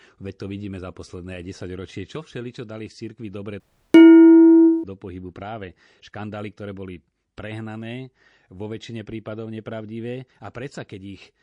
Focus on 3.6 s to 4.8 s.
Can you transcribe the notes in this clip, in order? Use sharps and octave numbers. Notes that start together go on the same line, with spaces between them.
E4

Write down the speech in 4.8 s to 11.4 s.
do pohybu práve škandály, ktoré boli prehnané, vo väčšine prípadov nepravdivé a predsa keď ich